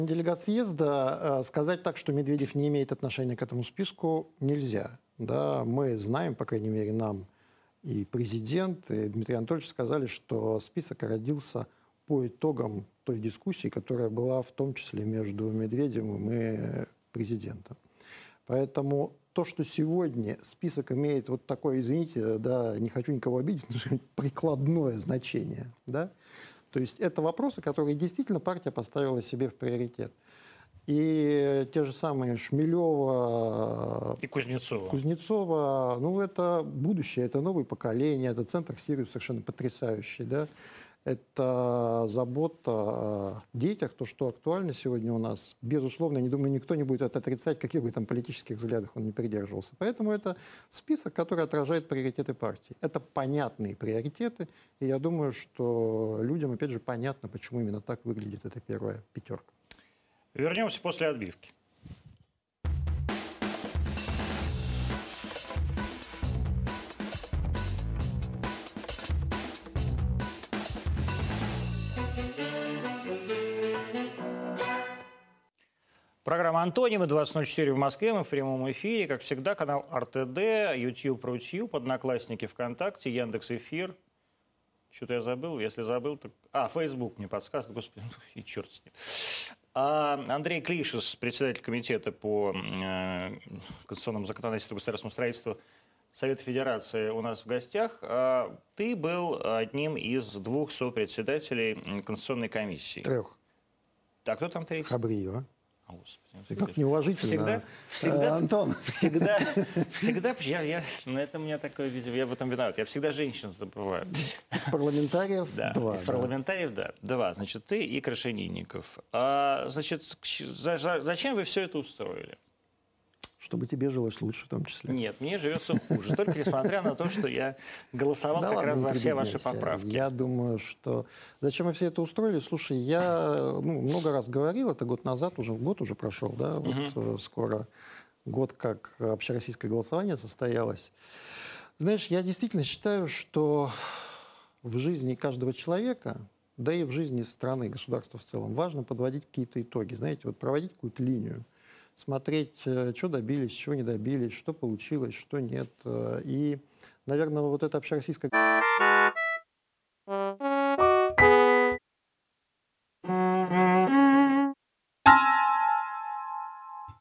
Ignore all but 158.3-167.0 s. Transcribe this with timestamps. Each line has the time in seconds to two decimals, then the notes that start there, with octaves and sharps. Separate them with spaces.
158.33 A3 E4 D5 G5
158.61 A#4 A5 A#5 C6 D6
158.80 G#3 F#4 B4 A5 C#6 F6
159.16 E5
160.09 G3
160.41 C#4
160.78 F#4 D#5 D6
161.18 B3 G#4 B6
163.06 F#3
163.51 F#3
163.91 C#4
165.06 G#5 A5 C6 E6 F6 A#6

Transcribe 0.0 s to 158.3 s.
не делегат съезда. Сказать так, что Медведев не имеет отношения к этому списку, нельзя. Да, мы знаем, по крайней мере, нам и президент, и Дмитрий Анатольевич сказали, что список родился по итогам той дискуссии, которая была в том числе между Медведевым и президентом. Поэтому то, что сегодня список имеет вот такое, извините, да, не хочу никого обидеть, но прикладное значение, да, то есть это вопросы, которые действительно партия поставила себе в приоритет. И те же самые Шмелева и Кузнецова. Кузнецова, ну это будущее, это новое поколение, это центр Сирии совершенно потрясающий, да это забота о детях, то, что актуально сегодня у нас. Безусловно, я не думаю, никто не будет это отрицать, каких бы там политических взглядах он не придерживался. Поэтому это список, который отражает приоритеты партии. Это понятные приоритеты, и я думаю, что людям, опять же, понятно, почему именно так выглядит эта первая пятерка. Вернемся после отбивки. Программа «Антонимы», 20.04 в Москве, мы в прямом эфире. Как всегда, канал РТД, YouTube, Рутюб, Одноклассники, ВКонтакте, Яндекс Эфир. Что-то я забыл, если забыл, то... А, Facebook мне подсказывает, господи, ну и черт с ним. А Андрей Клишес, председатель комитета по э, конституционному законодательству и государственному строительству Совета Федерации у нас в гостях. А ты был одним из двух сопредседателей Конституционной комиссии. Трех. Так, кто там третий? Хабриева. О, Господи, Ты как неуважительно. Всегда, всегда, Э, Антон. всегда, всегда, я, я, на это у меня такое, видимо, я в этом виноват. Я всегда женщин забываю. Из парламентариев Да, два. из да. парламентариев, да. Два, значит, ты и Крашенинников. А, значит, за- за- зачем вы все это устроили? Чтобы тебе жилось лучше в том числе. Нет, мне живется хуже. Только несмотря на то, что я голосовал как раз за все ваши поправки. Я думаю, что... Зачем мы все это устроили? Слушай, я ну, много раз говорил, это год назад, уже год уже прошел, да, вот э, скоро год, как общероссийское голосование состоялось. Знаешь, я действительно считаю, что в жизни каждого человека, да и в жизни страны государства в целом, важно подводить какие-то итоги, знаете, вот проводить какую-то линию, смотреть, э, что добились, чего не добились, что получилось, что нет. Э, И, наверное, вот это общероссийское